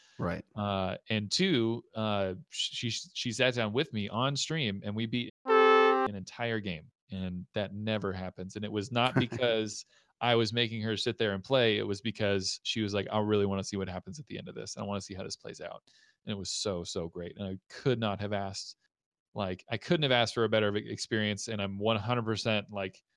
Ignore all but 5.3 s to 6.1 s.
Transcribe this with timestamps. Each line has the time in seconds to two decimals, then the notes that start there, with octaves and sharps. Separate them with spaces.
5.46 C4 G4 A4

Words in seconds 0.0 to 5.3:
right. Uh, and two, uh, she she sat down with me on stream, and we beat